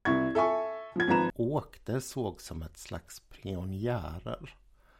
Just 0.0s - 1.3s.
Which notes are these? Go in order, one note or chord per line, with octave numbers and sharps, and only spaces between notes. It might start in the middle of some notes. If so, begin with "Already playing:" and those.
C2 E4 C#6 G#6
A4 E5 G#5 C#6
F3 G#6
G#1 F3 B4 A#5 E7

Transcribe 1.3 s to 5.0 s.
åkte såg som ett slags pionjärer.